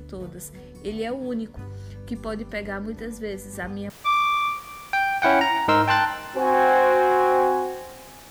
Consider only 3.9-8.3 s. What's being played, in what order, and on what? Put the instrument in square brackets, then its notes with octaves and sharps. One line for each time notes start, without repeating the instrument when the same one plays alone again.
[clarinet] D6
[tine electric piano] G5
C#4 E4 F#5 G5
A#5
G#2 D#4 A#4 C6 E6
G5 A5 C6 F#6 A6
[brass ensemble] C4 F#4 C5 G#5